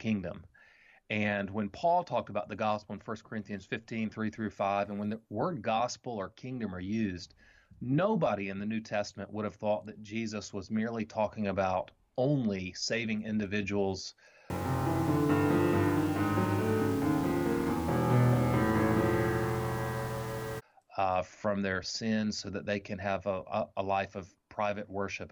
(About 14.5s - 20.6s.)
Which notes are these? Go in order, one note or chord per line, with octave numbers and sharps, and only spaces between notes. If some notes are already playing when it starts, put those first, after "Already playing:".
Already playing: F#1 F2
C3
E3
D3
G2
F3
G2
D#3
G#2
F#3
A3
C#3
D#2
F3
A#3
E2
E1
B2
E1
A2
A1
F3